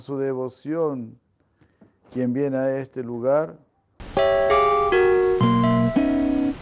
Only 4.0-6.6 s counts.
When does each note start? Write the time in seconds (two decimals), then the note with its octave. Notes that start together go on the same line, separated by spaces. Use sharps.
4.17 G4 C#5 E5
4.50 G#4 F5 D6
4.92 F#4 A#4
5.41 B1 A#3 C6
5.64 E5
5.96 B3 C#4 D#4